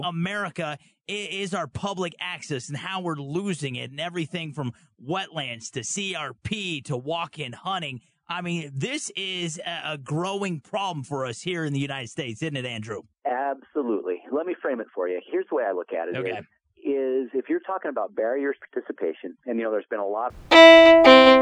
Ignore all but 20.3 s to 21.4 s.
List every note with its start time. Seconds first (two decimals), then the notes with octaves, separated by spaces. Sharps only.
20.51 E4
21.04 C4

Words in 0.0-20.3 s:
America. Is our public access and how we're losing it, and everything from wetlands to CRP to walk-in hunting. I mean, this is a, growing problem for us here in the United States, isn't it, Andrew? Absolutely. Let me frame it for you. Here's the way I look at it. Okay. Is, is if you're talking about barriers to participation, and you know, there's been a lot